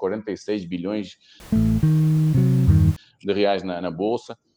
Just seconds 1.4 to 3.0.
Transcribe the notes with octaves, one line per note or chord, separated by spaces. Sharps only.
A1 A3
D#3
C3 F#3
E2 G2 D#3